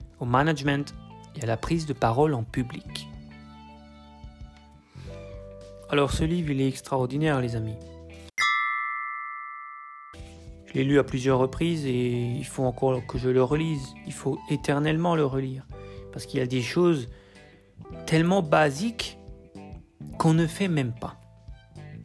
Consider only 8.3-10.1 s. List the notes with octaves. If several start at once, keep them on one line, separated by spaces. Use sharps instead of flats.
D6 E6 A6 B6 C7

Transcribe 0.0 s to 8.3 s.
au management et à la prise de parole en public. Alors ce livre, il est extraordinaire les amis.